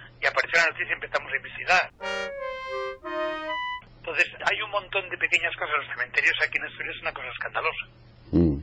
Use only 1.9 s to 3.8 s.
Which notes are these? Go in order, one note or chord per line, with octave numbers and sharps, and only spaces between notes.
G3 A#4 C#5
C5
G4
D#4 F4 D#5
B5